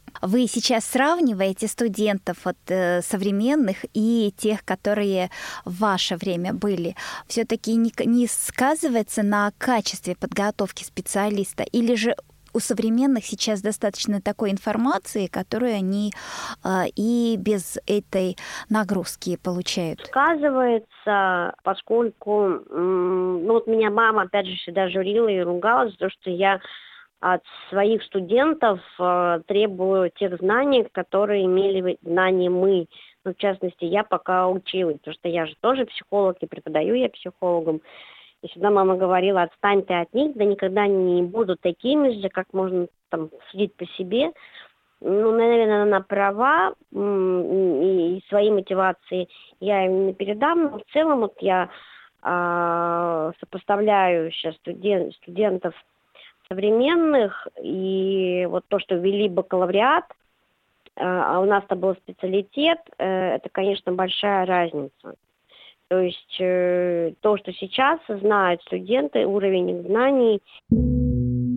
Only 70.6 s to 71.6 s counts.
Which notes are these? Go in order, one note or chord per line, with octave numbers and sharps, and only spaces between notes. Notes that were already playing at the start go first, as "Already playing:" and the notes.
A3
C#2 B3
B2